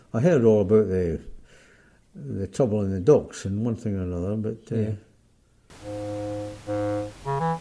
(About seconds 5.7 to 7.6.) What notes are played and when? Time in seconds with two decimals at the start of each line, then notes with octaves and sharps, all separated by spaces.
5.80 G#2
6.67 G#2
7.25 C#3
7.40 E3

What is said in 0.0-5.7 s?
I heard all about the the trouble in the docks and one thing or another, but uh, Yeah.